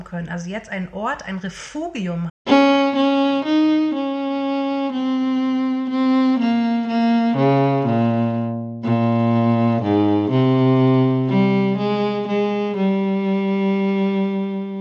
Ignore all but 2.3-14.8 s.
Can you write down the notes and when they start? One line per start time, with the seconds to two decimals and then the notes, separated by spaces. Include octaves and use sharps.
2.47 C#4
2.96 C#4
3.45 D#4
3.94 C#4
4.92 C4
5.90 C4
6.39 A#3
6.88 A#3
7.37 C#3
7.86 A#2
8.84 A#2
9.82 G#2
10.31 C3
11.29 G3
11.78 G#3
12.27 G#3
12.77 G3